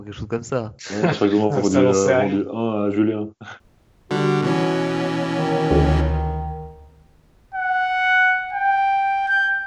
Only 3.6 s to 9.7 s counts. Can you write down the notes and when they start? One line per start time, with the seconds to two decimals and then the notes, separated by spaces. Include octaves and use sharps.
4.11 D3 G3 F#4
4.42 B2 E3 C#4
5.34 D#3
5.71 D2
7.55 F#5
8.53 G5
9.28 G6